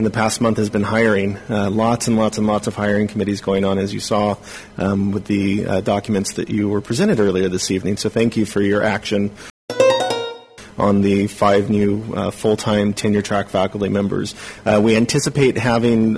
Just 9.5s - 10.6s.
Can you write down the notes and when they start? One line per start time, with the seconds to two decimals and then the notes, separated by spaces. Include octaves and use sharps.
9.70 B4
9.80 C5
9.90 A#5
10.00 F#5
10.10 A#4